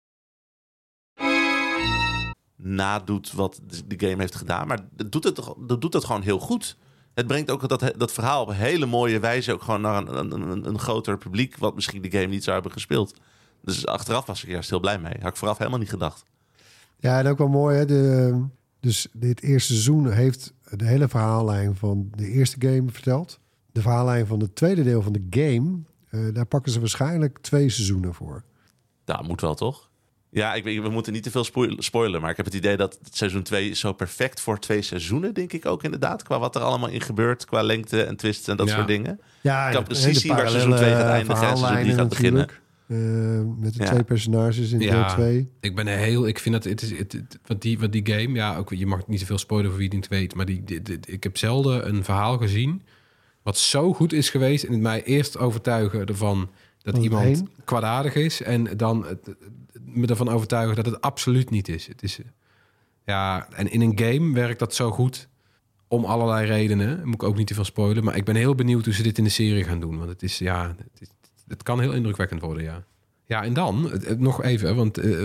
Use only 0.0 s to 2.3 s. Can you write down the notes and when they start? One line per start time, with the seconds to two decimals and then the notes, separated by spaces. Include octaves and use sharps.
1.21 C#4 E4 C5 G#5 D#6 C#7
1.78 A#1 A#5 E6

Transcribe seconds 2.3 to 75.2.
nadoet wat de, game heeft gedaan. Maar dat doet het, toch- dat doet het gewoon heel goed. Het brengt ook dat, dat verhaal op een hele mooie wijze ook gewoon naar een, een, groter publiek, wat misschien de game niet zou hebben gespeeld. Dus achteraf was ik juist heel blij mee. Had ik vooraf helemaal niet gedacht. Ja, en ook wel mooi. Hè? De, dus dit eerste seizoen heeft de hele verhaallijn van de eerste game verteld. De verhaallijn van het tweede deel van de game, eh, daar pakken ze waarschijnlijk twee seizoenen voor. Nou, moet wel toch? Ja, ik weet, we moeten niet te veel spoil- spoilen. Maar ik heb het idee dat seizoen 2 is zo perfect voor twee seizoenen, denk ik ook inderdaad. Qua wat er allemaal in gebeurt, qua lengte en twists en dat Ja. soort dingen. Ja, Ik kan precies de zien waar seizoen 2 gaat eindigen en seizoen 3 gaat verhaallijnen natuurlijk. Eh, met de Ja. twee personages in deel Ja. 2. Ik ben heel, ik vind dat het is, het, het- want die, want die game, ja, ook, je mag niet te veel spoilen voor wie het niet weet, maar die, die- die- ik heb zelden een verhaal gezien wat zo goed is geweest en het mij eerst overtuigen ervan dat iemand kwaadaardig is en dan me ervan overtuigen dat het absoluut niet is. Het is, ja, en in een game werkt dat zo goed om allerlei redenen. Moet ik ook niet te veel spoilen, maar ik ben heel benieuwd hoe ze dit in de serie gaan doen, want het is, ja, het, is, het kan heel indrukwekkend worden, ja. Ja, en dan, nog even, want eh,